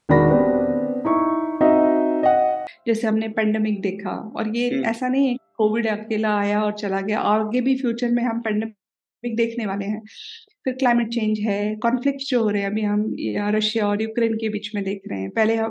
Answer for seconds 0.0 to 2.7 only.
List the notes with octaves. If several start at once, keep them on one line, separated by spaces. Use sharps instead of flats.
E1 D#3 D4 F#4 B5 A#6
B3 C4 D4 G4 B4
D#4 E4 C#6
C4 D#4 F#4 D#5 E5
D#5 F#5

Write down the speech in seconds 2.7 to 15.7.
जैसे हमने पेंडेमिक देखा और ये हम्म। ऐसा नहीं है कोविड अकेला आया और चला गया आगे भी फ्यूचर में हम पेंडेमिक देखने वाले हैं। फिर क्लाइमेट चेंज है कॉन्फ्लिक्ट जो हो रहे हैं अभी हम रशिया और यूक्रेन के बीच में देख रहे हैं। पहले